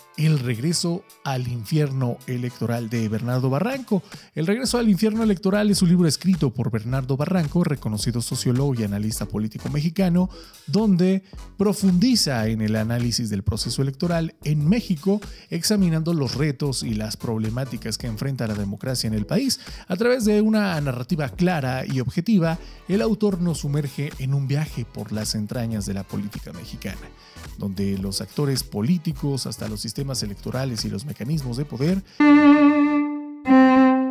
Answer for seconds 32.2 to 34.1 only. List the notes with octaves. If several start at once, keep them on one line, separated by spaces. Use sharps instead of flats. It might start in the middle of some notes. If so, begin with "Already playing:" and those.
Already playing: D4
C4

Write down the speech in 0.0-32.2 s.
el regreso al infierno electoral de Bernardo Barranco. El regreso al infierno electoral es un libro escrito por Bernardo Barranco, reconocido sociólogo y analista político mexicano, donde profundiza en el análisis del proceso electoral en México, examinando los retos y las problemáticas que enfrenta la democracia en el país. A través de una narrativa clara y objetiva, el autor nos sumerge en un viaje por las entrañas de la política mexicana donde los actores políticos hasta los sistemas electorales y los mecanismos de poder,